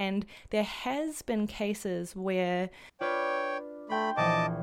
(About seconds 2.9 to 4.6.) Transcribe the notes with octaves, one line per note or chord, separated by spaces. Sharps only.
D4 F4 B4 C#5 G5
A3 G5 B5 C6
A#1 E3 F3 D#5 A5 D6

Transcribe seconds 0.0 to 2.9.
And there has been cases where